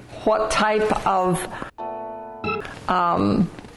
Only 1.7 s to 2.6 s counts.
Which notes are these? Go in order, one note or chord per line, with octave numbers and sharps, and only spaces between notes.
A#2 A3 B3 A5
F#3 A3 G#4 E6